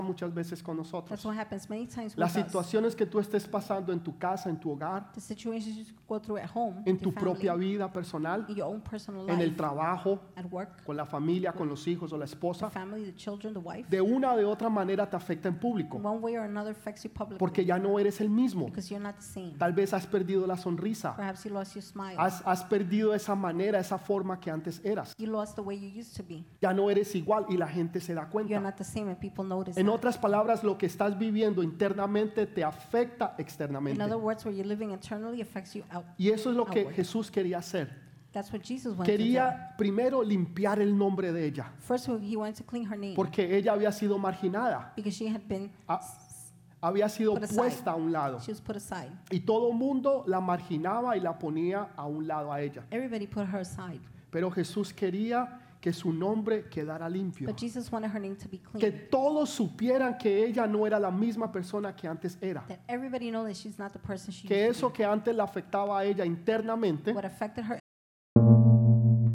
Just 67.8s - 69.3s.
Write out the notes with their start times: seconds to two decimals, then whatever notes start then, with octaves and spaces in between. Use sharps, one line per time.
68.36 A#2 A3